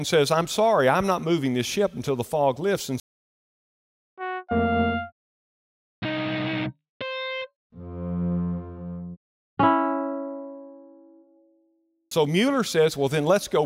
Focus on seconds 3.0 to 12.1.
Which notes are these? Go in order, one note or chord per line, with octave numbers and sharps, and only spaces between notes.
F#4
F2 A3 A#3 F5
C2 D#4
C5
F2 F3
C#4 E4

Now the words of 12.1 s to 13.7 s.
so Mueller says, Well, then let's go